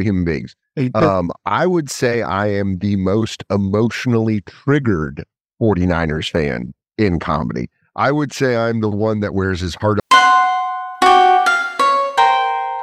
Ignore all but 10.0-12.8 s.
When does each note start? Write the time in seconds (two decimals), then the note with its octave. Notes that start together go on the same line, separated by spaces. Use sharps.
10.11 F#5 C6
11.02 F#4 G4
11.46 F5
11.79 C#5
12.17 A#4 C5 G5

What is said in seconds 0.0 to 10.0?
human beings. Um, I would say I am the most emotionally triggered 49ers fan in comedy. I would say I'm the one that wears his heart